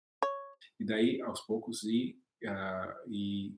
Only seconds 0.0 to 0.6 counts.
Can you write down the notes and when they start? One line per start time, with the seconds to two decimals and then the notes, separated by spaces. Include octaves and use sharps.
0.22 C#5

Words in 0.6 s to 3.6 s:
E daí, aos poucos, ir, uh, ir